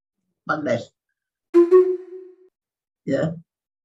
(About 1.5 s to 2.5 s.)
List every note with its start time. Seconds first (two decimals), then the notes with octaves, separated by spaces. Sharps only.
1.54 F4
1.71 F#4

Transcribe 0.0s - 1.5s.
Bangdes.